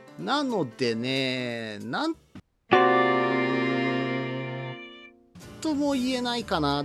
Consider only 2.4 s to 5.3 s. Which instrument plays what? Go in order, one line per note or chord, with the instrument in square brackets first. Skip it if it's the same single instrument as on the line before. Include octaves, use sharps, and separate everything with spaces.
[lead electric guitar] C3 [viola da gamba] A#3 C4 F4 [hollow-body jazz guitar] F#4 C5 [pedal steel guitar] D5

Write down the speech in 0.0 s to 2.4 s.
なのでね、なん